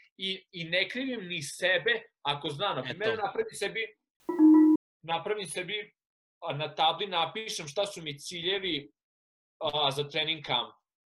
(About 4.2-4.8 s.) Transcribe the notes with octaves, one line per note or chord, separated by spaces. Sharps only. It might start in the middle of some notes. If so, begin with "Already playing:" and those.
F4
D#4
F4